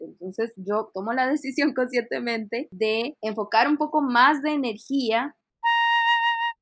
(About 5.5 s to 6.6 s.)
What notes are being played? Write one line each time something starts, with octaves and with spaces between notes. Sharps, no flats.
A#5